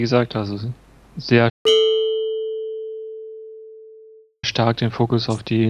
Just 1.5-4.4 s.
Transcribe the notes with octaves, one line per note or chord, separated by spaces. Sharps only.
A4 F#7 G7